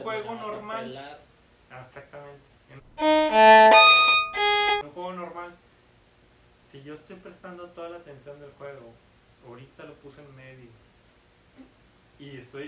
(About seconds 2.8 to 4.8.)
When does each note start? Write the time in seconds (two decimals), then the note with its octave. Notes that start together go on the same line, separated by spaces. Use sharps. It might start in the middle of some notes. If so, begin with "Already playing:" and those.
3.00 D#4
3.31 A3
3.73 D#6
4.36 G#4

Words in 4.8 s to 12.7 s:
un juego normal, si yo estoy prestando toda la atención del juego, ahorita lo puse en medio y estoy